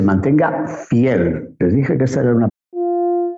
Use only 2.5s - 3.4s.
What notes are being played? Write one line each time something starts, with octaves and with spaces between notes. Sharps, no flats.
F4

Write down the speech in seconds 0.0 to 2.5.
mantenga fiel. Les dije que esta era una